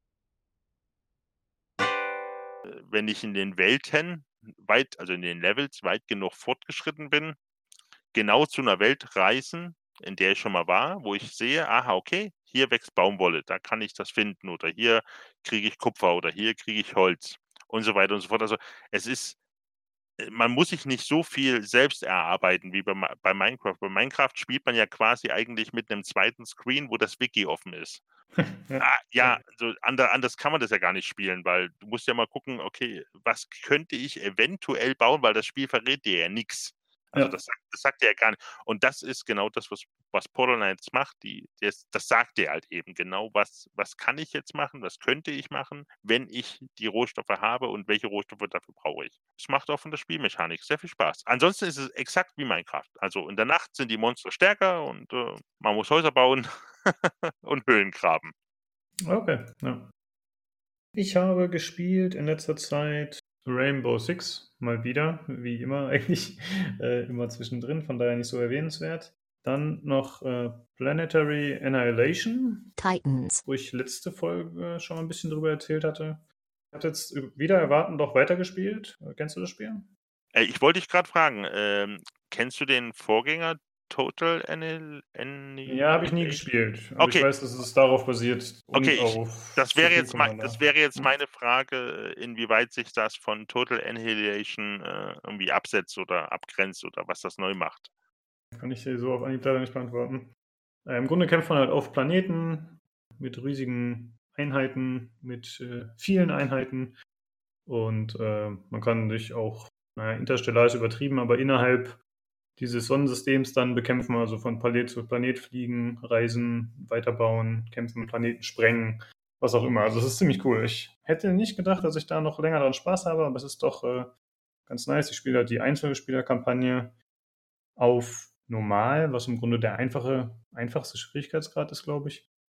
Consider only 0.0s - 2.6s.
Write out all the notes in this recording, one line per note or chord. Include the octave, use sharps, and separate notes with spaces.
G4 B4 C5 D5 F#5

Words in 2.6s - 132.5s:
wenn ich in den Welten weit also, in den Levels weit genug fortgeschritten bin, genau zu 'ner Welt reisen, in der ich schon mal war, wo ich sehe: „Aha, okay, hier wächst Baumwolle, da kann ich das finden oder hier kriege ich Kupfer oder hier kriege ich Holz“ und so weiter und so fort. Also, es ist man muss sich nicht so viel selbst erarbeiten wie bei bei Minecraft. Bei Minecraft spielt man ja quasi eigentlich mit 'nem 2. Screen, wo das Wiki offen ist. Ja, Ah, ja. so ander anders kann man das ja gar nicht spielen, weil du musst ja mal gucken: „Okay, was könnte ich eventuell bauen?“ Weil das Spiel verrät dir ja nix. Also, Ja. das sagt das sagt dir ja gar nicht und das ist genau das, was was Portal Knights macht. Die das das sagt dir halt eben genau, was was kann ich jetzt machen, was könnte ich machen, wenn ich die Rohstoffe habe und welche Rohstoffe dafür brauche ich. Es macht auch von der Spielmechanik sehr viel Spaß. Ansonsten ist es exakt wie Minecraft. Also, in der Nacht sind die Monster stärker und, äh, man muss Häuser bauen und Höhlen graben. Okay, ja. Ich habe gespielt in letzter Zeit Rainbow Six, mal wieder, wie immer eigentlich, äh, immer zwischendrin, von daher nicht so erwähnenswert. Dann noch äh, Planetary Annihilation. Titans. Wo ich letzte Folge schon mal ein bisschen drüber erzählt hatte. Ich habe jetzt wieder erwarten doch weitergespielt. Kennst du das Spiel? Äh, ich wollte dich gerade fragen, ähm, kennst du den Vorgänger Total Annihilation? Ja, habe ich nie gespielt. Aber okay. ich weiß, dass es darauf basiert. okay, ich, das, wäre jetzt mein, das wäre jetzt meine Frage, inwieweit sich das von Total Annihilation äh, irgendwie absetzt oder abgrenzt oder was das neu macht. Kann ich dir so auf Anhieb leider nicht beantworten. Äh, Im Grunde kämpft man halt auf Planeten mit riesigen Einheiten, mit äh, vielen Einheiten. Und äh, man kann sich auch, naja, interstellar ist übertrieben, aber innerhalb dieses Sonnensystems dann bekämpfen, also von Planet zu Planet fliegen, reisen, weiterbauen, kämpfen, Planeten sprengen, was auch immer. Also es ist ziemlich cool. Ich hätte nicht gedacht, dass ich da noch länger dran Spaß habe, aber es ist doch äh, ganz nice. Ich spiele halt die Einzelspielerkampagne auf normal, was im Grunde der einfache, einfachste Schwierigkeitsgrad ist, glaube ich.